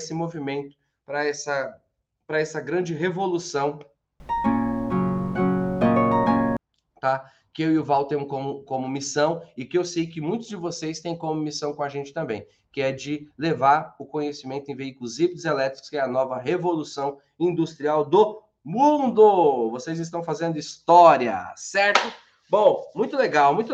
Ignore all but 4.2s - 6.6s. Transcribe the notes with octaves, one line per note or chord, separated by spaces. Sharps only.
A#5
A#2 A#3 C#4 G#5
C#3 F#3 C#4
C#3 F#3 C#4 F#5
A#2 A#3 C#4 D#5
C#5
A#5
A#2 A#3 C#4 G#5